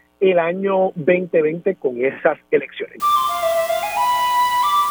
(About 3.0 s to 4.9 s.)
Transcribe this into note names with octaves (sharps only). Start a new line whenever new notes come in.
D6
C6
F5
E5
E5
F5
G#5
B5
D6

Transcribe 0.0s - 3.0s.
el año 2020 con esas elecciones.